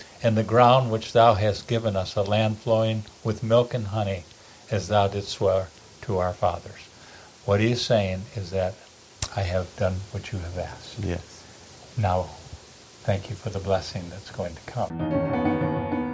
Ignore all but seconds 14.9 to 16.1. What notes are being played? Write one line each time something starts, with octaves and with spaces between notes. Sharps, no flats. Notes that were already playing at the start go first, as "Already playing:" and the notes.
Already playing: E2
D#2 D#4
C#4
D#3
C#4
D#2 B3
D#3 B3
D#2
D#2
D#3 B3